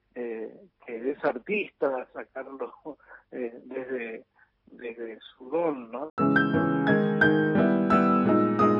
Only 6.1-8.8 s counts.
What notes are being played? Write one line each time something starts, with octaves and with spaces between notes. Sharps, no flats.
C#3 E3 G#3 C#4 E6
G6
C#3 E3 G#3 C#4
D#3 G#3 D#4 G#6
D#3 G#3 D#4 G6
G3 B3 E4
G3 B3 E4 E6
A#2 G#3 D#4
A#2 G#3 D#4 D#6